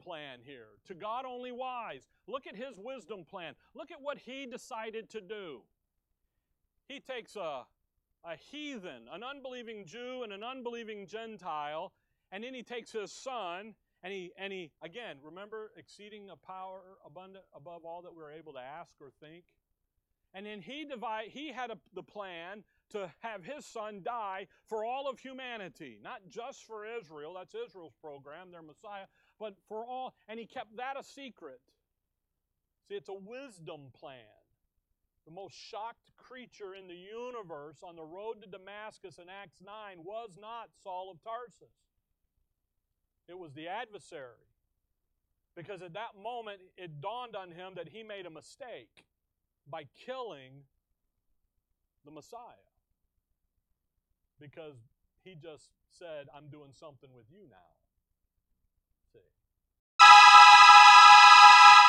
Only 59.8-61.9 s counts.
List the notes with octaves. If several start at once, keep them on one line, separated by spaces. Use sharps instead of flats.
G#5 B5 D#6 E6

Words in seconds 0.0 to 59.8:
plan here. To God only wise. Look at his wisdom plan. Look at what he decided to do. He takes a, a heathen, an unbelieving Jew, and an unbelieving Gentile, and then he takes his son, and he, and he again, remember, exceeding a power abundant above all that we we're able to ask or think. And then he divide, he had a, the plan to have his son die for all of humanity, not just for Israel, that's Israel's program, their Messiah, but for all, and he kept that a secret. See, it's a wisdom plan. The most shocked creature in the universe on the road to Damascus in Acts 9 was not Saul of Tarsus. It was the adversary. Because at that moment, it dawned on him that he made a mistake by killing the Messiah. Because he just said, I'm doing something with you now. See?